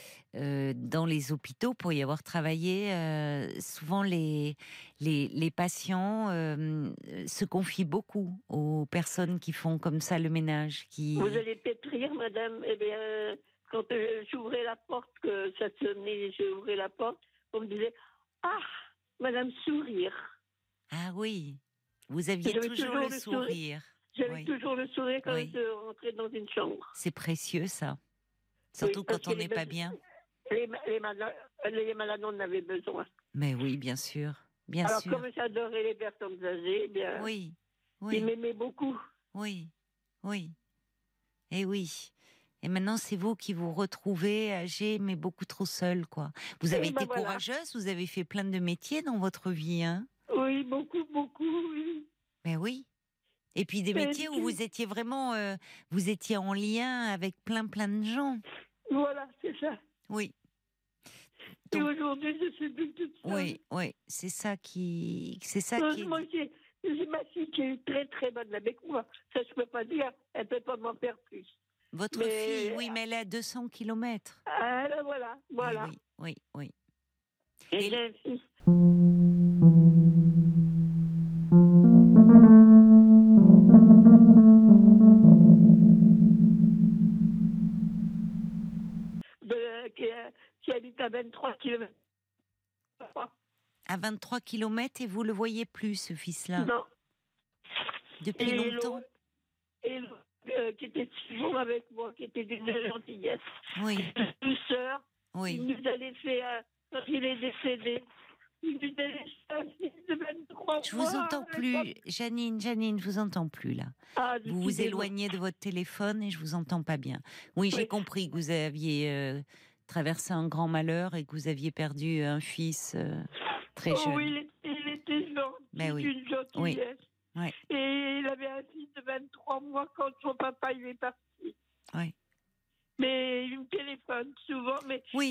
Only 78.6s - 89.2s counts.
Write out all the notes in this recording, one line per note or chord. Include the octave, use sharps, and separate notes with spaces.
F3
E3
F3
A#3
A3
A#3
A3
G3
F3
A#3
A3
A#3
A3
G3
A3
E3
F3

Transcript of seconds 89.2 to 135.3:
de, qui, qui habite à 23 km. À 23 kilomètres et vous le voyez plus, ce fils-là, Non. depuis Et longtemps? et euh, qui était toujours avec moi, qui était d'une gentillesse, Oui, une douceur, il oui. nous a laissé, euh, quand il est décédé, il nous a laissé un fils de 23 Je vous entends plus. Janine, Janine, je vous entends plus là. Ah, Vous vous éloignez de votre téléphone et je vous entends pas bien. Oui, j'ai Oui. compris que vous aviez euh, traversé un grand malheur et que vous aviez perdu un fils euh, très Oh jeune. oui, il était, il était gentil, Ben oui. d'une gentillesse. Oui. Et il avait un fils de 23 mois quand son papa il est parti. Oui. Mais il me téléphone souvent, mais Oui.